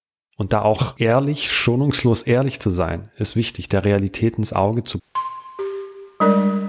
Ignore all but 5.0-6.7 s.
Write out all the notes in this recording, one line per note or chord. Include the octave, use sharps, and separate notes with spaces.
C6
G4
G3 G#3 D4 A#4 D5